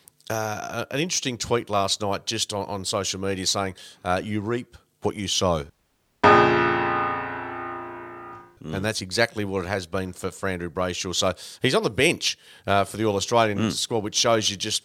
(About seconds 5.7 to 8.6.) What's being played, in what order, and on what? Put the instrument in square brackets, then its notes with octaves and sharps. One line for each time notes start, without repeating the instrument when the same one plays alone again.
[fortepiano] A#1 F2 C#3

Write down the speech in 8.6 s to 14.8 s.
And that's exactly what it has been for, Andrew Brayshaw. So he's on the bench uh, for the All Australian squad, which shows you just